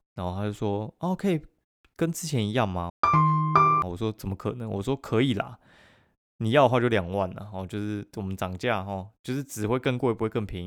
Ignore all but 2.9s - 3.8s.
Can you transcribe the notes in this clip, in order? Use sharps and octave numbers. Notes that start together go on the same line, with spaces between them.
D6
D#3 C6
G4 D6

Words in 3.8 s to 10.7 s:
我说怎么可能？我说可以啦，你要的话就两万了。哦，就是我们涨价哈，就是只会更贵，不会更便宜。